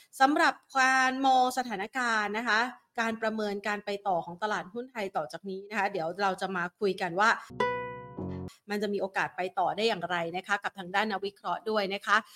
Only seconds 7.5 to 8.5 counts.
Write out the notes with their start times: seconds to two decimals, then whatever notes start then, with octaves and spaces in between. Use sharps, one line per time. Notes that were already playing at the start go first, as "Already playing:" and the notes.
Already playing: C#2 B2 F#3
7.60 B4
8.17 F#1 F#2 F#3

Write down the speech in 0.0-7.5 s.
สำหรับการมองสถานการณ์นะคะการประเมินการไปต่อของตลาดหุ้นไทยต่อจากนี้นะคะ เดี๋ยวเราจะมาคุยกันว่า